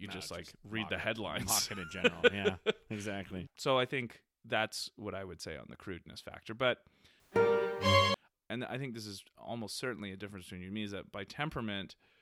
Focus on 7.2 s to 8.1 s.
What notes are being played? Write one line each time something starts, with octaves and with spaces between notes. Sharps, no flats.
G3 A#4
G2 C#5 C6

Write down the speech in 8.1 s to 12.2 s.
and I think this is almost certainly a difference between you and me is that by temperament,